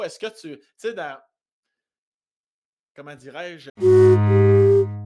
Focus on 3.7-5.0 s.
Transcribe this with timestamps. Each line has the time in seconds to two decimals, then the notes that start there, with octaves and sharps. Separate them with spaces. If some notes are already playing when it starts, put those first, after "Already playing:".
3.82 G#2 F#4
4.28 G4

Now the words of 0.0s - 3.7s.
Est-ce que tu. Tu sais, dans. Comment dirais-je.